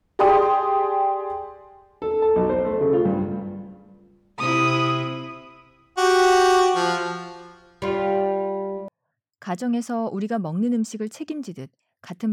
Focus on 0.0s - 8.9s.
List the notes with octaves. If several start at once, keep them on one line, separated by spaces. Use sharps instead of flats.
G4 G#4 D5 G5 C6 D#6
A4
A5
B1
C5
A3
C#3
F4
G2
C3 E4 D#6
F#4 G4
F3
G3 F4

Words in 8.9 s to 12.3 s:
가정에서 우리가 먹는 음식을 책임지듯 같은